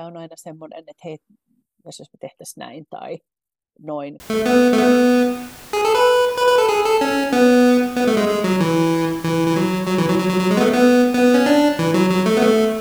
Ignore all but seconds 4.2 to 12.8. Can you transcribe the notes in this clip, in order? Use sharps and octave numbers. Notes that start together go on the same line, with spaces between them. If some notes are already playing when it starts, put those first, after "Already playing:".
A3
B3
A3
B3
G#4
A4
B4
B4
B4
A4
G#4
A4
C#4
B3
B3
A3
G#3
G#3
F#3
E3
E3
E3
F#3
F#3
E3
F#3
F#3
F#3
F#3
G#3
B3
A3
B3
B3
C#4
D4
E3
F#3
F#3
A3
B3
A3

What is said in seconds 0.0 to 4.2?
on aina semmoinen, että hei, jos me tehtäisiin näin tai noin,